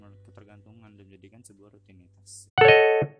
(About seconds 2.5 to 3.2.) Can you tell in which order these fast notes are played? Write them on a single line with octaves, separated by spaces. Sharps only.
F#5 A4 C#5 D#5